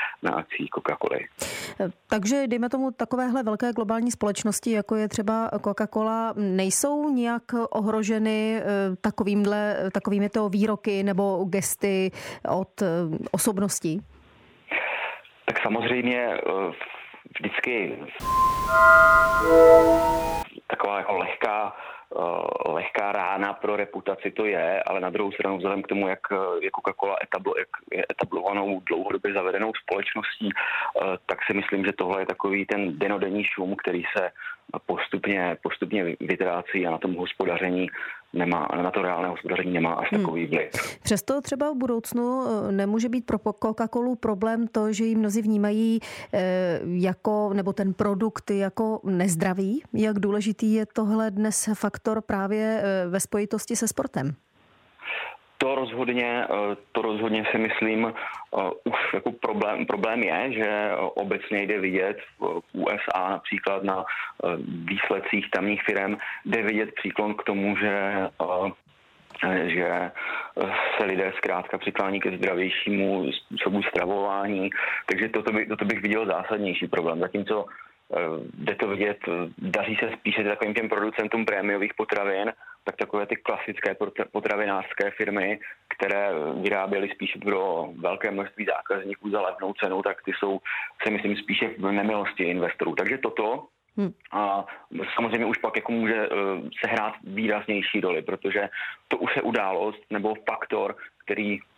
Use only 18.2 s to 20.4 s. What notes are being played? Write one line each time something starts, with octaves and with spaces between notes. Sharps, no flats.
C6
E5 C6 D#6 F6
E4 A4 B4 E5
A#5
G#5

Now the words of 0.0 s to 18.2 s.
na akcích Coca-Coly. Takže dejme tomu takovéhle velké globální společnosti, jako je třeba Coca-Cola, nejsou nějak ohroženy eh, takovýmhle, takovými to výroky nebo gesty od eh, osobností? Tak samozřejmě vždycky